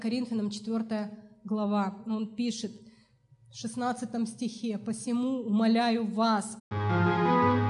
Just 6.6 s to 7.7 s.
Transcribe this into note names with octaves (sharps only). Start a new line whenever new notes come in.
G#2
F3
G#3
B3
G#2